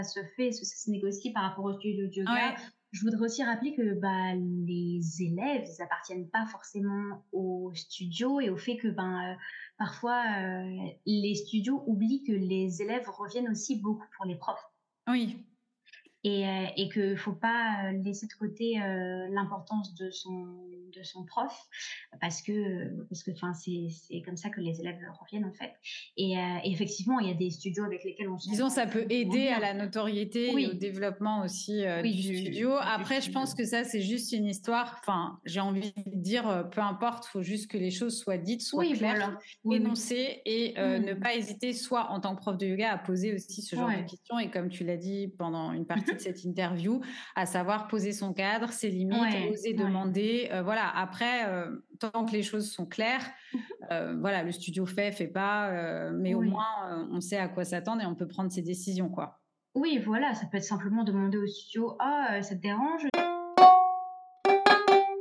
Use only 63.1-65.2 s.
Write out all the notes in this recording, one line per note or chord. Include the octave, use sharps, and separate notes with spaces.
F4
F#4
G4
G#4
G4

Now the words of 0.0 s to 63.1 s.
se fait, est-ce que ça se négocie par rapport au studio de yoga Je voudrais aussi rappeler que bah, les élèves, ils appartiennent pas forcément au studio et au fait que ben euh, parfois les studios oublient que les élèves reviennent aussi beaucoup pour les profs. Oui et, euh, et que faut pas euh, laisser de côté euh, l'importance de son de son prof parce que parce que enfin c'est c'est comme ça que les élèves reviennent en fait. Et, euh, et effectivement il y a des studios avec lesquels on disons ça peut aider à la notoriété et au développement aussi du, studio. après je pense que ça c'est juste une histoire enfin j'ai envie de dire peu importe faut juste que les choses soient dites soient claires énoncées et mm. ne pas hésiter soit en tant que prof de yoga à poser aussi ce genre de questions. Et comme tu l'as dit pendant une partie de cette interview, à savoir poser son cadre, ses limites, oser demander. Euh, voilà. Après, euh, tant que les choses sont claires, euh, voilà, le studio fait, fait pas, mais au moins on sait à quoi s'attendre et on peut prendre ses décisions, quoi. Oui, voilà, ça peut être simplement demander au studio Ah, ça te dérange